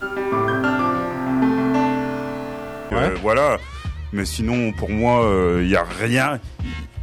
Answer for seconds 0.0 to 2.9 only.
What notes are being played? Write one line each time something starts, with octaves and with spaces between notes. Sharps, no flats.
G3 F6
G3
A2 D6
C3 G6
D4 F6
F3 D6
F3
C3
C2
A3
C2
D4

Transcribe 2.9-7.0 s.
Ouais. euh, voilà. Mais sinon, pour moi, euh, il y a rien.